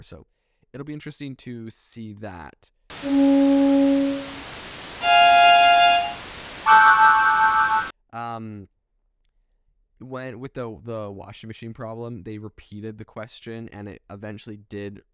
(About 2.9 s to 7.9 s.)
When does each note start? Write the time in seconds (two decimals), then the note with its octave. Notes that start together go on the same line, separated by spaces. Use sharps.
3.04 C#4
5.03 F5 G#5
6.66 A5 C#6 D6 E6 F#6 G6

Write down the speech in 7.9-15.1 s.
Um, when with the the washing machine problem, they repeated the question and it eventually did